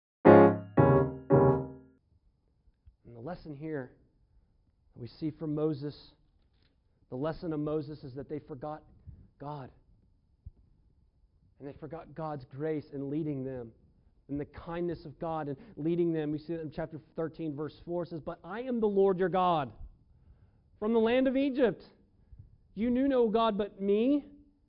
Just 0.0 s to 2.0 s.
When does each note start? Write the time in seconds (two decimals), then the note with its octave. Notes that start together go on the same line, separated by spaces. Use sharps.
0.25 G#2 F3 G#3 C#4 F4
0.77 F1 D#2 C#3 G3 C#4
1.30 F1 D#2 C#3 G3 C#4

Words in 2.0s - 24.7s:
And the lesson here we see from Moses, the lesson of Moses is that they forgot God. And they forgot God's grace in leading them and the kindness of God and leading them. We see that in chapter 13, verse 4 says, But I am the Lord your God from the land of Egypt. You knew no God but me.